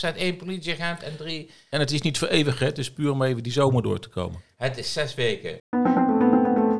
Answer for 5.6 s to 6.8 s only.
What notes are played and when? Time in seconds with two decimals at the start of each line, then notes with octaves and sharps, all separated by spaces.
5.73 B3
5.85 C4
5.97 C4
6.09 A3
6.21 B3
6.33 C4
6.45 B3
6.56 A3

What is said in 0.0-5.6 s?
Zet één politieagent en drie. En het is niet voor eeuwig, hè. het is puur om even die zomer door te komen. Het is zes weken.